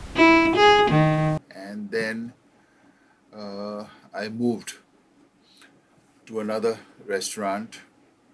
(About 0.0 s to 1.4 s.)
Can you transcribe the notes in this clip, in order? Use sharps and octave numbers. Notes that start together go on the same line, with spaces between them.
E4
G#4
D#3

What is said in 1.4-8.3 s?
And then uh, I moved to another restaurant,